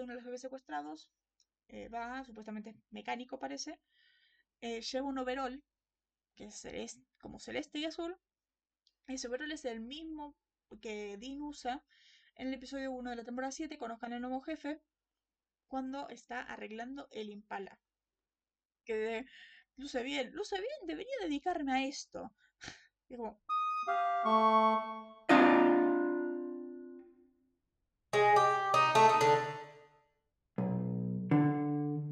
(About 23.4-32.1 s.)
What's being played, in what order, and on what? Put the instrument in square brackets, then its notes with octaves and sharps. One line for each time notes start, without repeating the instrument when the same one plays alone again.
[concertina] D#6
G4 F5
A3 C#6
[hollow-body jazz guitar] C4 D4 F4 D#5
[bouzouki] G#3
G4
D#4
A3
D#4
D3
[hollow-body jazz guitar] B1
D3